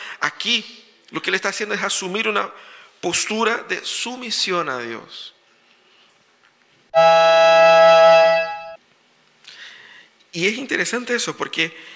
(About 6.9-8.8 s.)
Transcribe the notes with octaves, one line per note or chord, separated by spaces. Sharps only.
E5 G#5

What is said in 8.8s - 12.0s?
Y es interesante eso porque